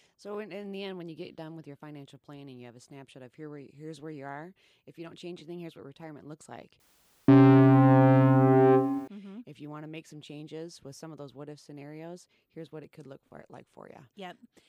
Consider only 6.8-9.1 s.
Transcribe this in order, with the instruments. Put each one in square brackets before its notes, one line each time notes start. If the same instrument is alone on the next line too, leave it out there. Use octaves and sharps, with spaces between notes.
[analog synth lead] C3 [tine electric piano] C#4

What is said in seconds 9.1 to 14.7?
Mm-hmm. If you want to make some changes with some of those what if scenarios, here's what it could look for like for you. Yep